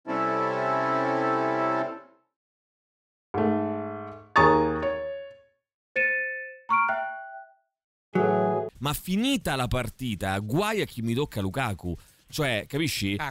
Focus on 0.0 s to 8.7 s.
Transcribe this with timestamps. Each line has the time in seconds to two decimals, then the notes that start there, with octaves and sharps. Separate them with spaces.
0.07 C3 G3 C4 C#4 E4 A4
3.34 G#2 A3
4.36 D#2 G#4 A#5 C#6 D#6 A6
4.82 C#5
5.96 C5 A6 C#7 D#7 E7
6.69 A#5 C#6 F6 D7
6.89 E5 G5 F#6
8.15 A2 E3 F#3 G#4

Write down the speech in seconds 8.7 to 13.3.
Ma finita la partita, guai a chi mi tocca Lukaku. Cioè, capisci?